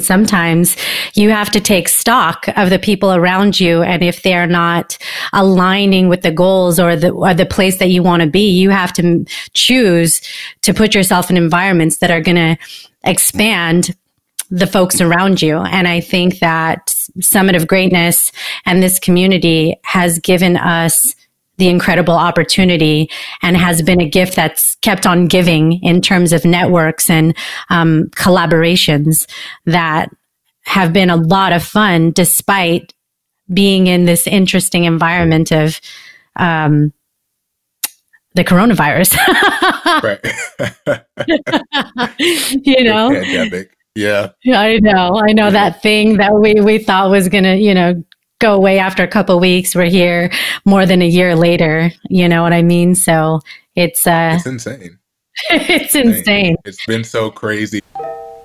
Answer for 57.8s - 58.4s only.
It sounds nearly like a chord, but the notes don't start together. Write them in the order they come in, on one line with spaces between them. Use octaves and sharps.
G5 A#4 E5